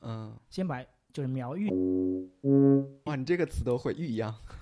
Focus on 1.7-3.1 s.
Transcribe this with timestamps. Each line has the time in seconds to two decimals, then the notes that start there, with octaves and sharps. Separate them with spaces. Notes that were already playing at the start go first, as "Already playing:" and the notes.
Already playing: F#2
2.44 C#3